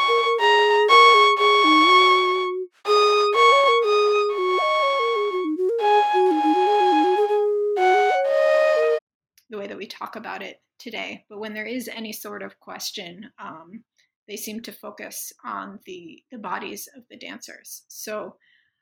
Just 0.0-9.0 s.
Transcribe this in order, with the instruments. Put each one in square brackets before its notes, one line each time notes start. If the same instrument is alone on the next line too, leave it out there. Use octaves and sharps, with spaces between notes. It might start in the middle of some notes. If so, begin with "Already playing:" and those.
Already playing: [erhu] C#6
[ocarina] A#4
A#4
[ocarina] G#4 [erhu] A#5
[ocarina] A#4 [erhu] C#6
[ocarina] G#4
[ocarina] G#4 [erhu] C#6
[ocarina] D#4
F#4
[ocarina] G#4 [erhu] D#6
[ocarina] A#4 [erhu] C#6
[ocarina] C#5
A#4
[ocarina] G#4 [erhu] D#6
[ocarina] F#4 G#4 [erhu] C#6
[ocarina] F#5
D#5
C#5
A#4
G#4
F#4
D#4
F#4
A#4
[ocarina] G#4 [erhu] G#5
[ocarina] F#4
[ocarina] D#4 [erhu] G#5
[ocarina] D#4
F#4
G#4
F#4
D#4
F#4
G#4
G#4
[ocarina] F#4 [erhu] F#5
[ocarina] G#4
D#5
C#5
[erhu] D#5
[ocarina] A#4